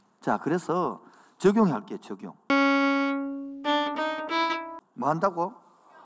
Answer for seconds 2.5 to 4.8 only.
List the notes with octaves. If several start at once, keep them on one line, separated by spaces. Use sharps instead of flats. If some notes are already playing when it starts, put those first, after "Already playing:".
Already playing: C#4
D4
D#4
E4